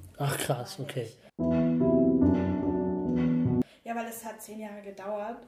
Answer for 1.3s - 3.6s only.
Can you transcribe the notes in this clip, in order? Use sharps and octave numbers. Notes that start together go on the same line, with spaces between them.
E2 E4
C3 F#3 E4
F#2 D4
F#3 D4
E2
B2